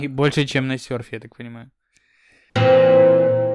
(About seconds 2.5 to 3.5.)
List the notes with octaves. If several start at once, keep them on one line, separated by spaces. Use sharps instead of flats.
A#2 E3 C4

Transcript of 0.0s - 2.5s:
И больше, чем на серфе, я так понимаю.